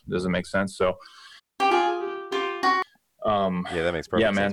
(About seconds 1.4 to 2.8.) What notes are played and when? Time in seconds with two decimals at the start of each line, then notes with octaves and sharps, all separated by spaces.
1.60 G4
1.71 F4 G#4
2.01 G4
2.32 F4 G4
2.63 F#4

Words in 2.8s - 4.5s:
um, yeah, that makes perfect yeah, man.